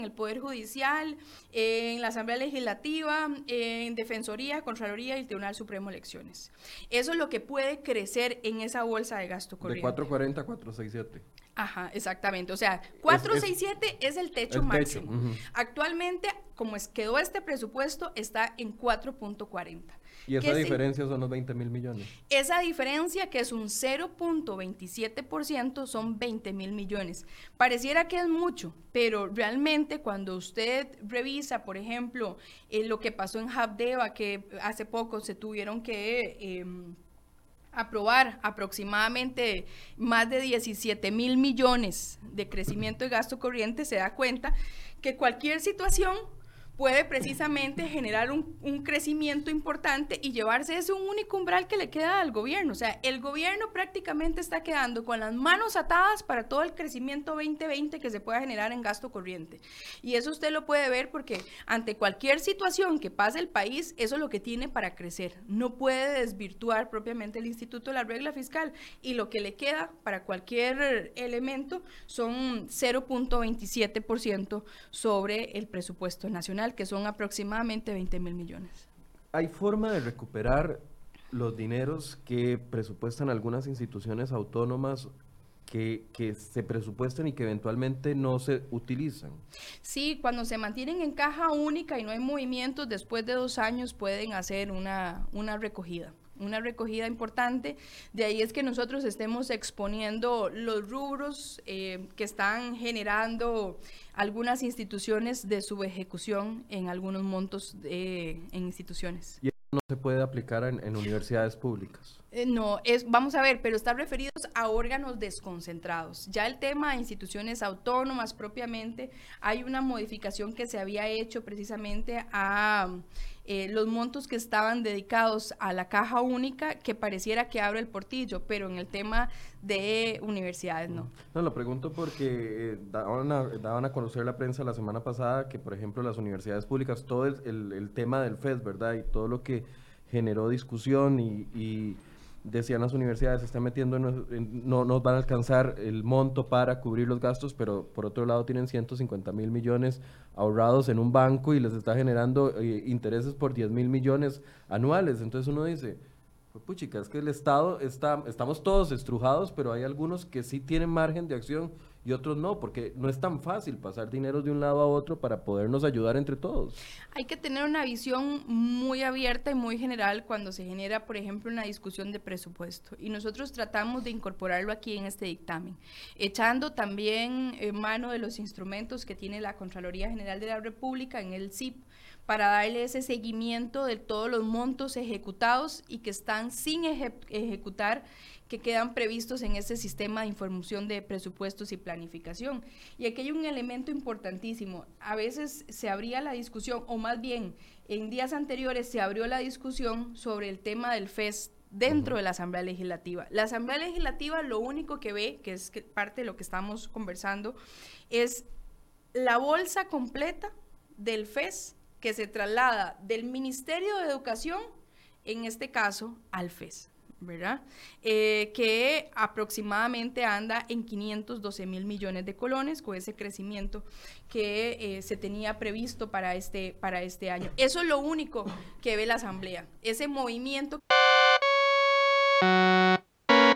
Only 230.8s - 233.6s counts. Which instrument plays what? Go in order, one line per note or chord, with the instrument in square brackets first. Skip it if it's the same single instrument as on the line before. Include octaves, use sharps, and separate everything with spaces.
[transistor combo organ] C5 D5 F#5
C#5
F#3
A#3 C#4 B4